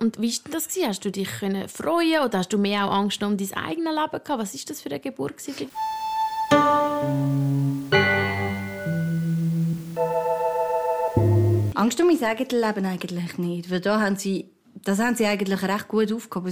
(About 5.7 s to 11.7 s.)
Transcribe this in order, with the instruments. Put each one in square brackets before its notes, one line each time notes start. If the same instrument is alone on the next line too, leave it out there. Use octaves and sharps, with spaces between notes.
[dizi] A5
[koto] D4
[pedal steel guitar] C#3
[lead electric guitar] D2 G2 [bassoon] G3 [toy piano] G4 G#5 [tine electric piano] F#6 B6 C7
[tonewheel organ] E3
B4 E5 A5
[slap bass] G#2 [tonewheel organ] F4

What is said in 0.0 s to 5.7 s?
Und wie war denn das? Gewesen? Hast du dich können freuen oder hast du mehr auch Angst um dein eigenes Leben gehabt? Was ist das für eine Geburt für dich?